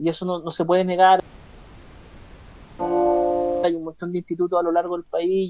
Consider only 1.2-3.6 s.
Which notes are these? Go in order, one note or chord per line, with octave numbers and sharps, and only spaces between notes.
F3 D4 F#5